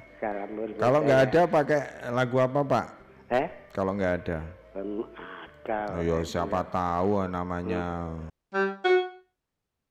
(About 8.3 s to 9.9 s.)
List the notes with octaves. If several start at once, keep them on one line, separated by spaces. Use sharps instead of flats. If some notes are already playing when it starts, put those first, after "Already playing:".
G3
F#4